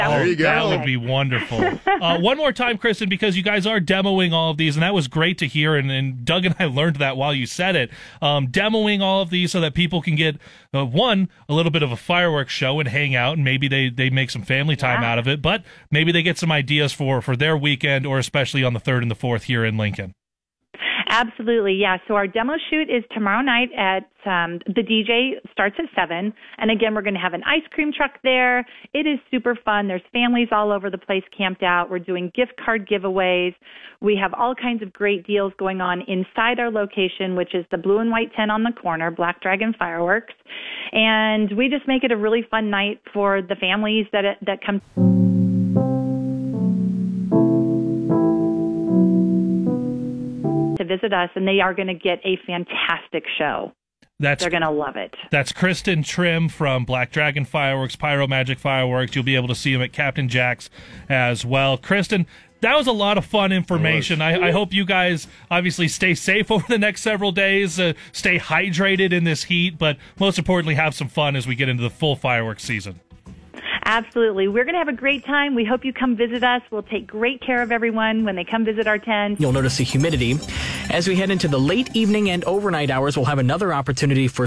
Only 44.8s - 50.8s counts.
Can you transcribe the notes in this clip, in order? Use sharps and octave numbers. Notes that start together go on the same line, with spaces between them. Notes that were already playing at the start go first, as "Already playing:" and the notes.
A2 F#3 C4
C3 G3 C4
B2 F#3 A3
C3 E3 A3 C4 E4
E3 A3 E4 G4
B2 F#3 B3 E4
C3 E3 B3 D4
D3 A3 E4 G4